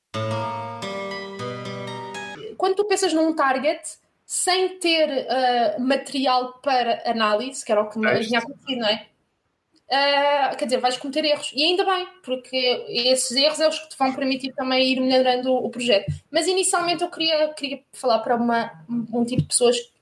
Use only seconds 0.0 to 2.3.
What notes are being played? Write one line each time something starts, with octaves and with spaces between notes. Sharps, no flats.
A2
A#3
G3
B5
B2
G3
A#5
G#5